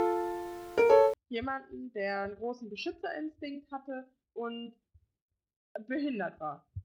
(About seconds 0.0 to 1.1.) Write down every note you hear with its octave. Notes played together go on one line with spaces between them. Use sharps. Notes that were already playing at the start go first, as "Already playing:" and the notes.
Already playing: F4 A4
A#4
A4 C#5